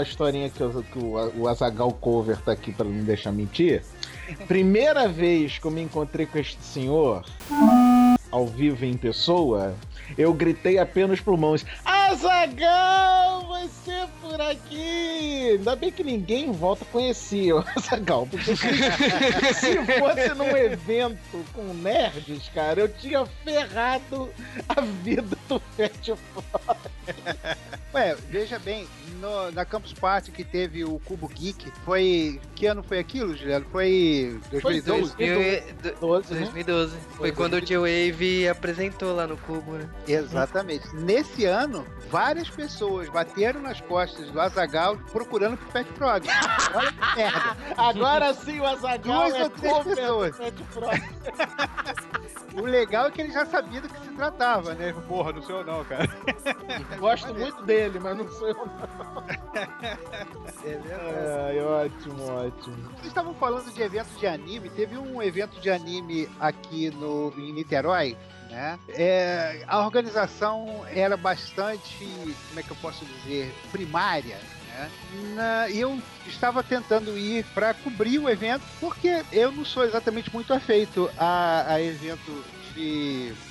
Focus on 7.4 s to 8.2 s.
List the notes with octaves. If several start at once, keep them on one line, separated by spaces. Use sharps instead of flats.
D4
A3
B3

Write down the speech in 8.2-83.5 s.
ao vivo em pessoa, eu gritei apenas pulmões: Azagal, você por aqui! Ainda bem que ninguém volta conhecia o Azagal, porque se, se fosse num evento com nerds, cara, eu tinha ferrado a vida do Fat Ué, veja bem, no- na Campus Party que teve o Cubo Geek, foi. Que ano foi aquilo, Juliano? Foi 2012? 12, né? 2012. Foi quando o J-Wave apresentou lá no Cubo, né? Exatamente. Nesse ano, várias pessoas bateram nas costas do Azagal procurando pro Pet Frog. Olha que merda. Agora sim o Azagal Duas é ou três pessoas. Fat Frog. O legal é que ele já sabia do que se tratava, né? Porra, não sou eu não, cara. Gosto muito dele, mas não sou eu. não. É verdade. Ai, ótimo, ótimo. Vocês estavam falando de evento de anime. Teve um evento de anime aqui no, em Niterói, né? É, a organização era bastante, como é que eu posso dizer, primária. né? Na- E eu estava tentando ir para cobrir o evento, porque eu não sou exatamente muito afeito a, a evento de,